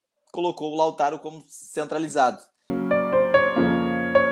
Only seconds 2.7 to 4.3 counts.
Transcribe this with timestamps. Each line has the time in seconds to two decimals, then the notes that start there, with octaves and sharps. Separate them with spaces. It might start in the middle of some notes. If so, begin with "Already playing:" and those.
Already playing: C#3 F#3 A#3 C#4
2.91 D5
3.13 C5
3.34 C#5
3.56 F2 C#3 F3 A#3
4.15 C#5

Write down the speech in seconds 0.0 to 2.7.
colocou o Lautaro como centralizado.